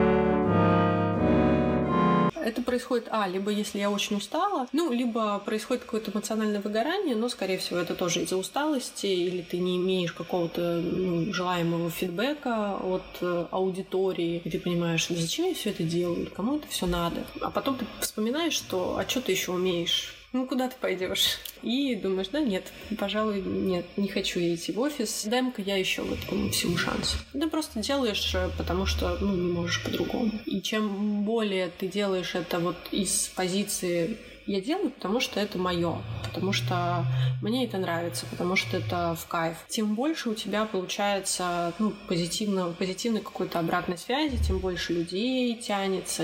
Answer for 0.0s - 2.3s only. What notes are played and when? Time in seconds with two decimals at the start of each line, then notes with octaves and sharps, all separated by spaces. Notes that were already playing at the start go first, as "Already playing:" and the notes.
Already playing: D2 D3 F#3 D4
0.44 G#2 F3 A#3 D#4
1.16 D#2 D3 F#3 B3 D#4
1.87 D3 F3 G#3 B3 F4